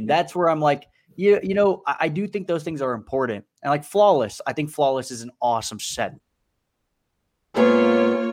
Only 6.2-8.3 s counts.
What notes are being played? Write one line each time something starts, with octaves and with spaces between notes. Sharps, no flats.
G#2 A#3 B3 F4 G#4 C#5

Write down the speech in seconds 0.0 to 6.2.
And that's where I'm like, you, you know, I, I, do think those things are important. And like Flawless, I think Flawless is an awesome set.